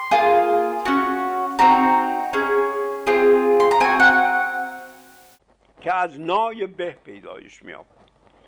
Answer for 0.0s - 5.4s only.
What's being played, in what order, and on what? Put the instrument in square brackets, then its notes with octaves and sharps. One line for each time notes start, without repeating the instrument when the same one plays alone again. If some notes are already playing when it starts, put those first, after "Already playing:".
Already playing: [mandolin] C6
A#3 F4 G#4
C#4 F#4
C4 D#4 F#4 A#5
C#4 G#4
C4 F4 G#4
C6
A#5
C4 F#4 G#5
F#5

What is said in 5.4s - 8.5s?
که از نای به پیدایش می آبد